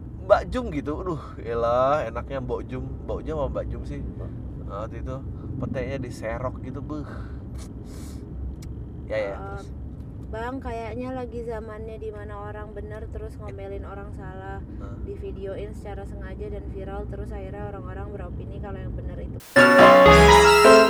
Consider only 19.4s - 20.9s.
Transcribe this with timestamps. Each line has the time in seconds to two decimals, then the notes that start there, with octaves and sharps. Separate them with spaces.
19.56 B2 C#4 C#5 F6 A6
19.78 B1 D#5 C6
20.06 C#2 E3 G#4 G#5
20.28 A#5 B5
20.43 E6 F6 E7
20.64 A3 C4 C5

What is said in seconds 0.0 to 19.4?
Mbak Jum gitu. Aduh elah enaknya Mbak Jum. Mbak Jum apa Mbak Jum sih. Waktu itu petenya diserok gitu buh ya ya. Terus? Bang kayaknya lagi zamannya di mana orang bener terus ngomelin orang salah. Nah, di videoin secara sengaja dan viral terus akhirnya orang-orang beropini kalau yang bener itu